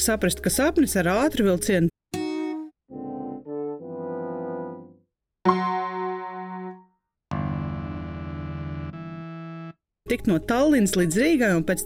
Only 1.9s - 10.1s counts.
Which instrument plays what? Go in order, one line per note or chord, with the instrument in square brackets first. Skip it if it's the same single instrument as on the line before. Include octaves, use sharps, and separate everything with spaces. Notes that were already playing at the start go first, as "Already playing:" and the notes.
[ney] D#4 [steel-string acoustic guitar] F#4
[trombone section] C#2 A#2 D3 G#3 C4
D3 A4
G2 E3 F3 B3 C4 B4
[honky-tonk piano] F#3 C6
[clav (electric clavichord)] G1 [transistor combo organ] E2 D3
[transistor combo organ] E3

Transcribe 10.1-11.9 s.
tikt no Tallinas līdz Rīgai un pēc